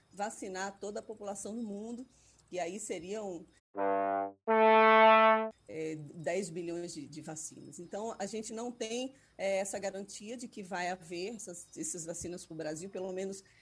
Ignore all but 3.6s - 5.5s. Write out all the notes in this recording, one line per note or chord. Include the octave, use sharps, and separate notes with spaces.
G2
A3